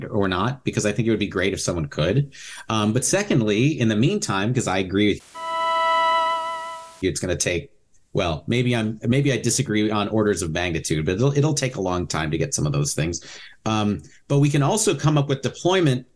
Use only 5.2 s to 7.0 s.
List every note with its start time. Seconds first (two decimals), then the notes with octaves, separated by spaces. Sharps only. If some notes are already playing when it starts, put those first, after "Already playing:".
5.40 E5 B5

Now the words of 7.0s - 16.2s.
you, it's going to take well, maybe I'm maybe I disagree on orders of magnitude, but it'll it'll take a long time to get some of those things. Um, but we can also come up with deployment